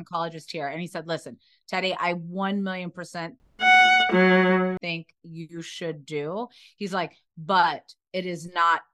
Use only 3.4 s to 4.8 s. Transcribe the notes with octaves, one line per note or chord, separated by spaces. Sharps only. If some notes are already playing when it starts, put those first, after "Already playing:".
F#5
F#3